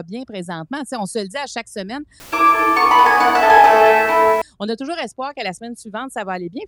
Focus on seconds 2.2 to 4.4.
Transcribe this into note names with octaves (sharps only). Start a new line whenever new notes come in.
E4 D6
A4
B3 C#6
B5
B3
G#5
E4 F#5
E5
A4
G#5
A3 E5
A3
E4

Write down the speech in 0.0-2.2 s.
bien présentement. On se le dit à chaque semaine.